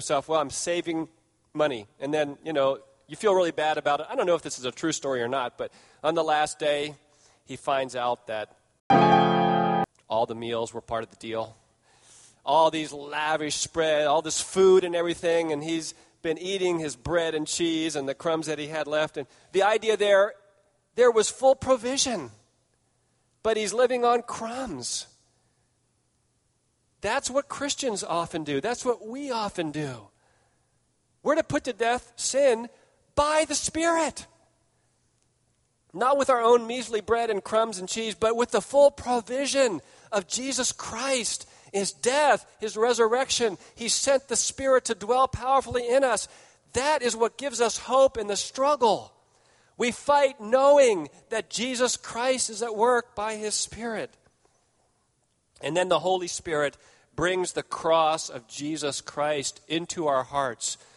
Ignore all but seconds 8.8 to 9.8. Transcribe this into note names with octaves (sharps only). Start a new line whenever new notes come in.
C#3 F3 A3 G5
G#5
G5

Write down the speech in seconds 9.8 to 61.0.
all the meals were part of the deal. All these lavish spread, all this food and everything, and he's been eating his bread and cheese and the crumbs that he had left. And the idea there, there was full provision, but he's living on crumbs. That's what Christians often do. That's what we often do. We're to put to death sin by the Spirit. Not with our own measly bread and crumbs and cheese, but with the full provision of Jesus Christ his death, his resurrection. He sent the Spirit to dwell powerfully in us. That is what gives us hope in the struggle. We fight knowing that Jesus Christ is at work by his Spirit. And then the Holy Spirit brings the cross of Jesus Christ into our hearts